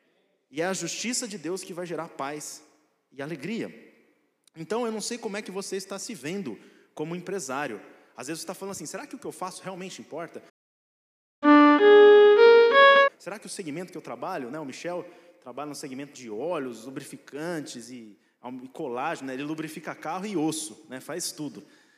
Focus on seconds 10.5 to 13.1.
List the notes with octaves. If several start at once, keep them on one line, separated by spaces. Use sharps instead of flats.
D4
G#4
A#4
C#5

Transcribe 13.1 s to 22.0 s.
Será que o segmento que eu trabalho, né, o Michel trabalha no segmento de óleos, lubrificantes e, e colágeno, né, ele lubrifica carro e osso, né, faz tudo.